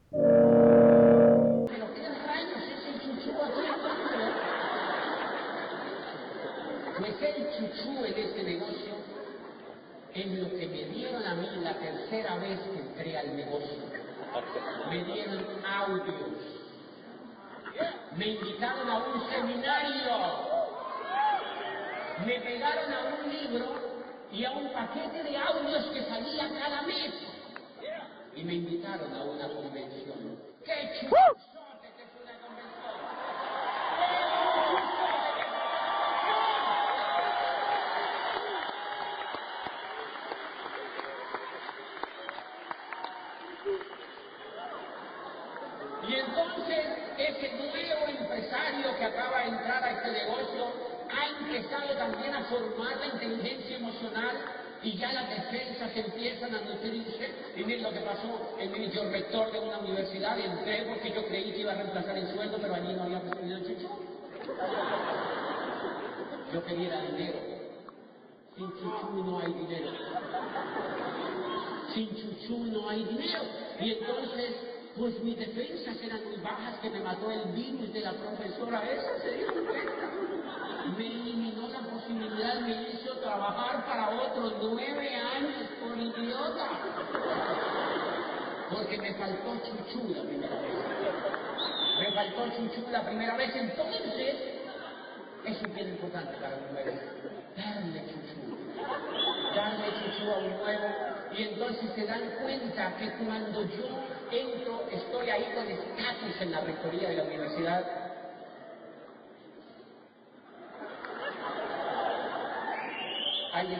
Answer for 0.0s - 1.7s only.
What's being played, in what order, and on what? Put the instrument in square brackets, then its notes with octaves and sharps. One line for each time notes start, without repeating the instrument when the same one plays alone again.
[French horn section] F#2 B2 D#3 A#3 C5 D5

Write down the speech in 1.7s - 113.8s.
pero qué rayos es el chuchú aquí Pues el chuchú en este negocio es lo que me dieron a mí la tercera vez que entré al negocio. Me dieron audios. Me invitaron a un seminario. Me pegaron a un libro y a un paquete de audios que salía cada mes y me invitaron a una convención. ¡Qué chuzote que es una convención! ¡Qué chuzote que es Y entonces ese nuevo empresario que acaba de entrar a este negocio ha empezado también a formar la inteligencia emocional y ya las defensas empiezan a nutrirse. Y miren lo que pasó, mí, yo rector de una universidad entré porque yo creí que iba a reemplazar el sueldo, pero allí no había posibilidad de chuchu. Yo quería dinero. Sin chuchu no hay dinero. Sin chuchu no hay dinero. Y entonces, pues mis defensas eran muy bajas que me mató el virus de la profesora esa, se dieron cuenta. Me eliminó la posibilidad, me hizo trabajar para otros nueve años por idiota. Porque me faltó chuchu la primera vez. Me faltó chuchu la primera vez, entonces, eso es importante para un nuevo. Darle chuchu. Darle chuchu a un nuevo. Y entonces se dan cuenta que cuando yo entro, estoy ahí con estatus en la rectoría de la universidad. Alguien